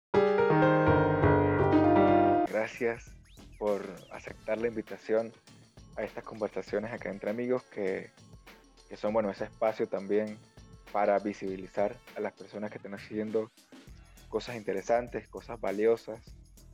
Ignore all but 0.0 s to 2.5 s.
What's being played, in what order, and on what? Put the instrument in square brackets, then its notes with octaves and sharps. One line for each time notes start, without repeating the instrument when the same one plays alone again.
[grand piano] G3 [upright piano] G#4
[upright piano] A#4
[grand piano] D#3
[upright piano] C5
[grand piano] G1 [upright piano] A#4
[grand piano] G1 [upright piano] G#4
[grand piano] G1 [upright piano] G4
[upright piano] D#4
F4
[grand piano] G3
[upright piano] F4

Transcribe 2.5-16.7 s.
Gracias por aceptar la invitación a estas conversaciones acá entre amigos que, que son, bueno, ese espacio también para visibilizar a las personas que están haciendo cosas interesantes, cosas valiosas